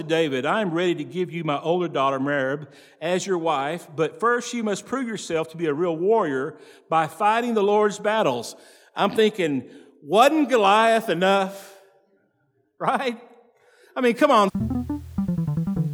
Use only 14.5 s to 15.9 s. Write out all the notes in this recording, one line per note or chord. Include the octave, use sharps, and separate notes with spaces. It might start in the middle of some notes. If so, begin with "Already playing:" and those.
G3
E2 B2 A3
C4
B3
D4
G3
F3
E3
D3
E3
G3
D3 E3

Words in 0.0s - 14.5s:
David, I am ready to give you my older daughter Merab as your wife, but first you must prove yourself to be a real warrior by fighting the Lord's battles. I'm thinking, wasn't Goliath enough? Right? I mean, come on,